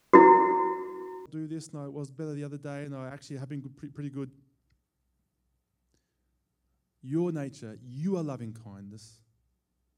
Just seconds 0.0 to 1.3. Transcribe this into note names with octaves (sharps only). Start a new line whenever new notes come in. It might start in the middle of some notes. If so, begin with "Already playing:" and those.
E4 F#4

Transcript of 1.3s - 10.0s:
do this, no, it was better the other day, no, actually have been pretty good. Your nature, you are loving kindness.